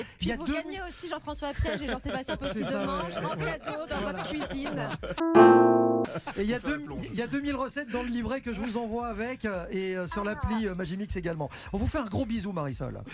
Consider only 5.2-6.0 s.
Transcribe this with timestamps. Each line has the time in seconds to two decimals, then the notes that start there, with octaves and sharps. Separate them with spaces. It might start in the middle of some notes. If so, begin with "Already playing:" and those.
Already playing: E4
5.35 A#2 A3 C4